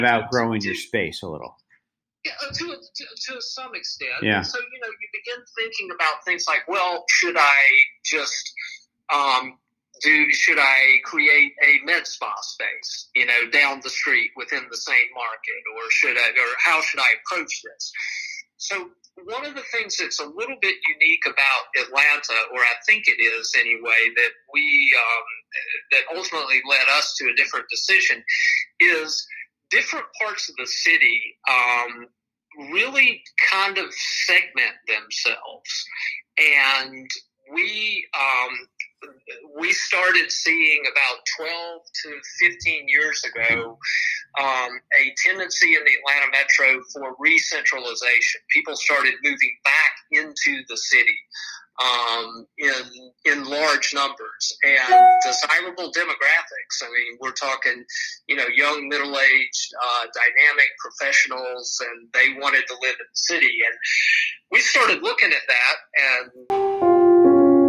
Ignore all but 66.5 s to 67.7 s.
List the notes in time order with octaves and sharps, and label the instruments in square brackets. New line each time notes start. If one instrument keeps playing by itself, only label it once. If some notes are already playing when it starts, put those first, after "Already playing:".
Already playing: [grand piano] G4
F4
C#4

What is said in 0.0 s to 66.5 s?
outgrowing your space a little. Yeah, uh, to, to, to some extent. Yeah. so you know, you begin thinking about things like, well, should I just um, do? Should I create a med spa space, you know, down the street within the same market, or should I, or how should I approach this? So one of the things that's a little bit unique about Atlanta, or I think it is anyway, that we um, that ultimately led us to a different decision, is different parts of the city um, really kind of segment themselves, and we um, we started seeing about 12 to 15 years ago um, a tendency in the Atlanta metro for re-centralization. People started moving back into the city um, in in large numbers and desirable demographics. I mean, we're talking, you know, young, middle-aged, uh, dynamic professionals, and they wanted to live in the city. And we started looking at that and